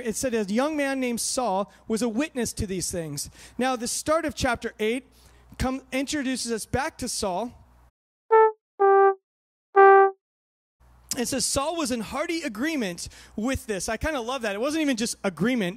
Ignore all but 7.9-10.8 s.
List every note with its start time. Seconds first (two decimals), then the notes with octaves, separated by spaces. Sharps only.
8.32 A4
8.80 G4
9.77 G4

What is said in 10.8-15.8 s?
it says Saul was in hearty agreement with this. I kind of love that. It wasn't even just agreement.